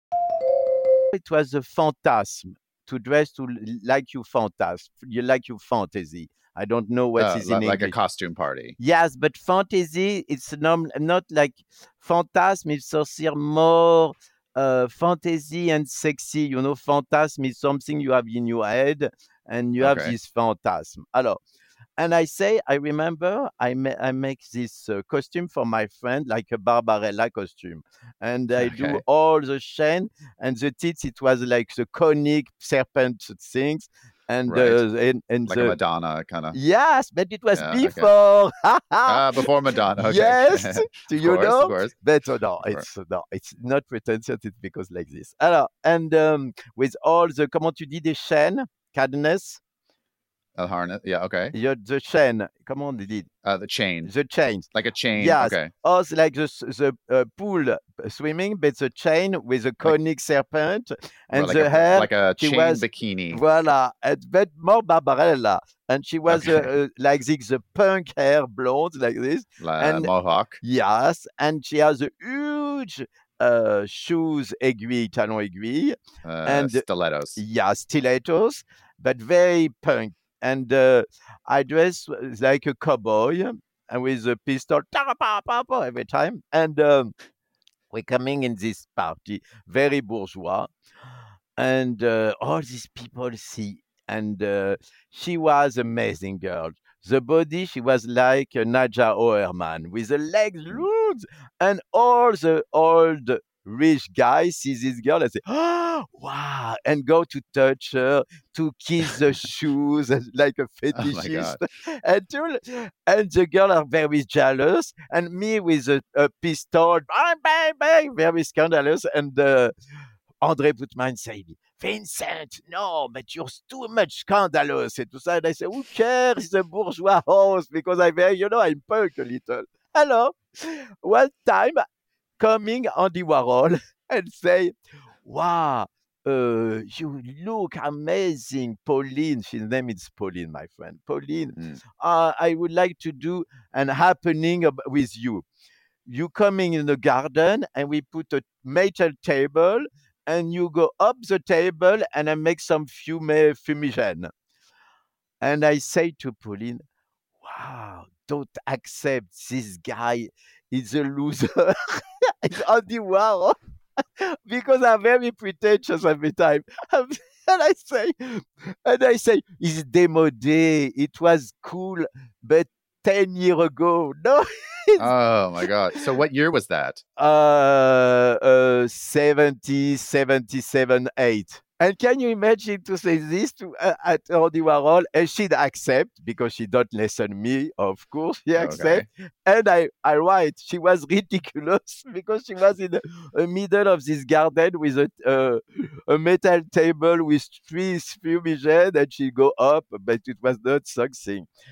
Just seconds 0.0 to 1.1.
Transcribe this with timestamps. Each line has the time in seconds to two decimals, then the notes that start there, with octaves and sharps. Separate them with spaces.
0.12 F5
0.30 E5
0.41 C5
0.48 C#5
0.67 C5
0.85 C5